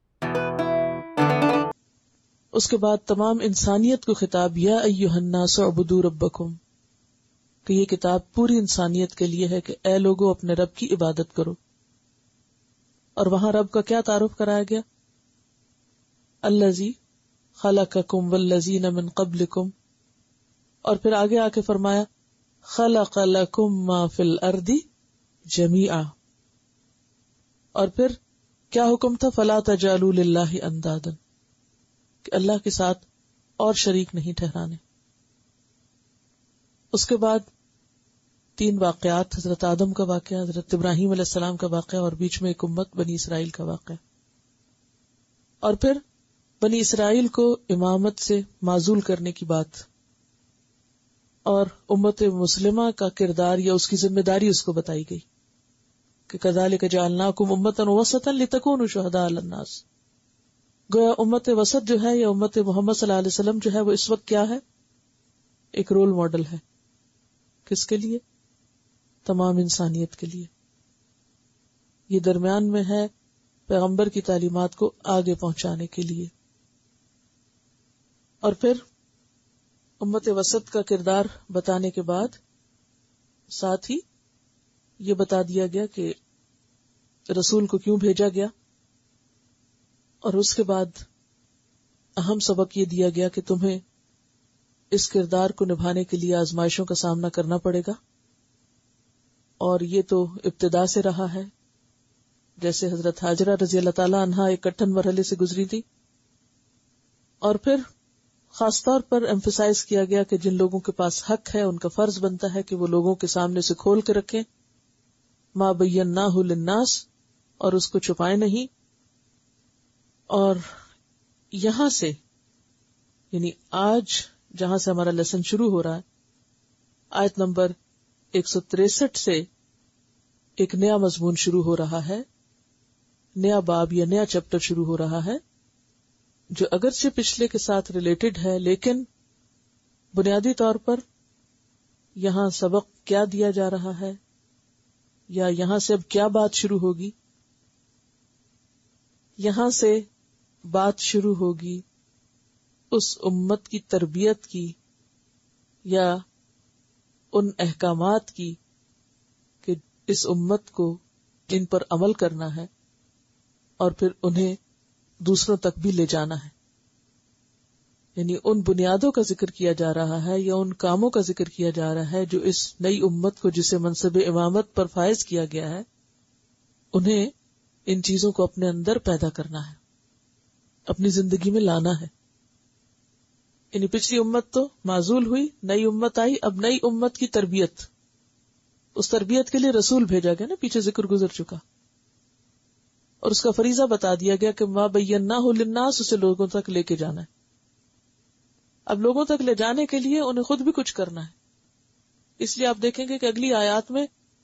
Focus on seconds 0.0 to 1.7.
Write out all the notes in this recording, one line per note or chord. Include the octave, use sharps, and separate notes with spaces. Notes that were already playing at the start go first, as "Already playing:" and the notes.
E2 B2
B4
E4
E2 D3 B3 D4
B3
D4
B3
D4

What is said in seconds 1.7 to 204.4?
اس کے بعد تمام انسانیت کو خطاب، یا الناس اعبدوا ربکم، کہ یہ کتاب پوری انسانیت کے لیے ہے کہ اے لوگوں اپنے رب کی عبادت کرو۔ اور وہاں رب کا کیا تعارف کرایا گیا؟ الزی خلقکم والذین من قبلکم اور پھر آگے آ کے فرمایا، خلق لکم ما فی الارض جمیعا. اور پھر کیا حکم تھا، فلا تجالوا للہ اندادا. کہ اللہ کے ساتھ اور شریک نہیں ٹھہرانے. اس کے بعد تین واقعات، حضرت آدم کا واقعہ، حضرت ابراہیم علیہ السلام کا واقعہ، اور بیچ میں ایک امت بنی اسرائیل کا واقعہ. اور پھر بنی اسرائیل کو امامت سے معزول کرنے کی بات اور امت مسلمہ کا کردار یا اس کی ذمہ داری اس کو بتائی گئی کہ کزال کا جالنا کم امتن وسط لتکون شہدا الناس۔ گویا امت وسط جو ہے یا امت محمد صلی اللہ علیہ وسلم جو ہے وہ اس وقت کیا ہے؟ ایک رول ماڈل ہے۔ کس کے لیے؟ تمام انسانیت کے لیے۔ یہ درمیان میں ہے پیغمبر کی تعلیمات کو آگے پہنچانے کے لیے۔ اور پھر امت وسط کا کردار بتانے کے بعد ساتھ ہی یہ بتا دیا گیا کہ رسول کو کیوں بھیجا گیا اور اس کے بعد اہم سبق یہ دیا گیا کہ تمہیں اس کردار کو نبھانے کے لیے آزمائشوں کا سامنا کرنا پڑے گا اور یہ تو ابتدا سے رہا ہے جیسے حضرت حاجرہ رضی اللہ تعالی عنہا ایک کٹھن مرحلے سے گزری تھی اور پھر خاص طور پر ایمفیسائز کیا گیا کہ جن لوگوں کے پاس حق ہے، ان کا فرض بنتا ہے کہ وہ لوگوں کے سامنے سے کھول کے رکھیں۔ ماں بین نہ اور اس کو چھپائے نہیں۔ اور یہاں سے یعنی آج جہاں سے ہمارا لیسن شروع ہو رہا ہے، آیت نمبر ایک سو تریسٹھ سے ایک نیا مضمون شروع ہو رہا ہے۔ نیا باب یا نیا چیپٹر شروع ہو رہا ہے۔ جو اگرچہ پچھلے کے ساتھ ریلیٹڈ ہے، لیکن بنیادی طور پر یہاں سبق کیا دیا جا رہا ہے؟ یا یہاں سے اب کیا بات شروع ہوگی؟ یہاں سے بات شروع ہوگی اس امت کی تربیت کی یا ان احکامات کی کہ اس امت کو جن پر عمل کرنا ہے اور پھر انہیں دوسروں تک بھی لے جانا ہے۔ یعنی ان بنیادوں کا ذکر کیا جا رہا ہے یا ان کاموں کا ذکر کیا جا رہا ہے جو اس نئی امت کو جسے منصب امامت پر فائز کیا گیا ہے، انہیں ان چیزوں کو اپنے اندر پیدا کرنا ہے، اپنی زندگی میں لانا ہے۔ یعنی پچھلی امت تو معذول ہوئی، نئی امت آئی، اب نئی امت کی تربیت۔ اس تربیت کے لیے رسول بھیجا گیا نا، پیچھے ذکر گزر چکا۔ اور اس کا فریضہ بتا دیا گیا کہ ماں بین نہ ہو لناس اسے لوگوں تک لے کے جانا ہے۔ اب لوگوں تک لے جانے کے لیے انہیں خود بھی کچھ کرنا ہے۔ اس لیے آپ دیکھیں گے کہ اگلی آیات میں،